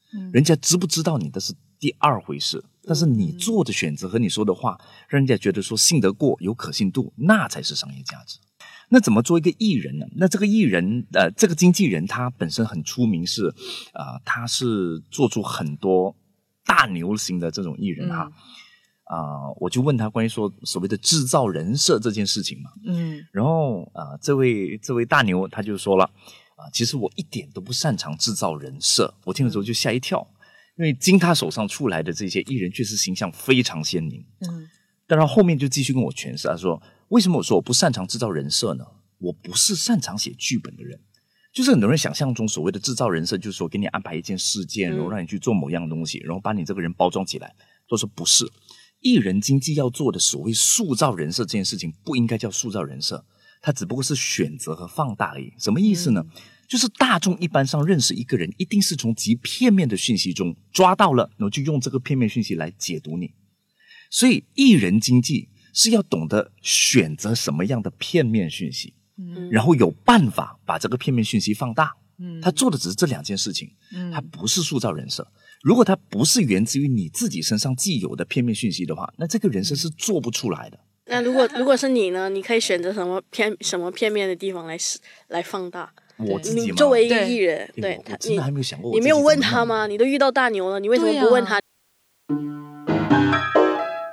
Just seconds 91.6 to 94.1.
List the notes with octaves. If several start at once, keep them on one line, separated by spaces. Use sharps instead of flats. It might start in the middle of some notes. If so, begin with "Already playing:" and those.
D3
D#2 G#2 E3
G2 C3 G#5 G6
D#6 E6 G6 G#6 A#6 D7
D#4 F#4 G#4 A#4 C5 D5
E5 G#5